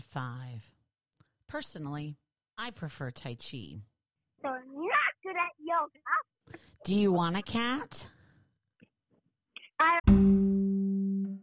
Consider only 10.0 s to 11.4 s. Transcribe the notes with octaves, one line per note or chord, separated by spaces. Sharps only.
G3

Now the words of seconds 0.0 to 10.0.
5. Personally, I prefer Tai Chi. They're not good at yoga. Do you want a cat? I